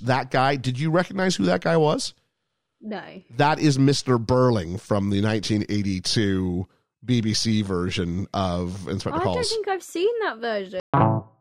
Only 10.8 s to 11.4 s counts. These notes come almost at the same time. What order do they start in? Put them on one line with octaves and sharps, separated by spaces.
C#3 E3 A2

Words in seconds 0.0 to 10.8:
That guy. Did you recognize who that guy was? no. That is Mr. Birling from the 1982 BBC version of Inspector I don't think I've seen that version.